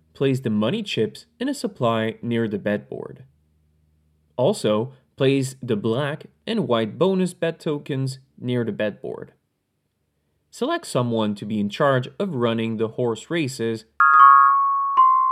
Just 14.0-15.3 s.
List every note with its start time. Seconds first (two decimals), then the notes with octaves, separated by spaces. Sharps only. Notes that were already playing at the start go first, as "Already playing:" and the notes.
Already playing: C#6 D#6 F6 G#6
14.14 D#6
14.19 C#6
14.97 C6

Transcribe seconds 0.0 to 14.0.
place the money chips in a supply near the bet board. Also, Place the black and white bonus bet tokens near the bet board. Select someone to be in charge of running the horse races